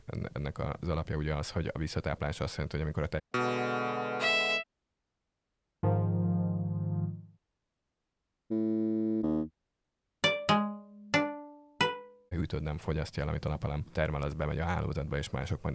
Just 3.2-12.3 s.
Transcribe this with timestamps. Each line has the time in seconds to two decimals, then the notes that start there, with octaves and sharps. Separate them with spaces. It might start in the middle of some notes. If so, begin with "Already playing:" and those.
3.34 B2 D3 G#3 B3
4.20 E5
5.83 G#2 D#3 F3
8.51 A2
9.23 D#2
10.24 D5
10.49 G#3
11.14 D4
11.81 B4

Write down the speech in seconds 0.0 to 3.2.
En- Ennek az alapja ugye az, hogy a visszatáplás azt jelenti, hogy amikor a te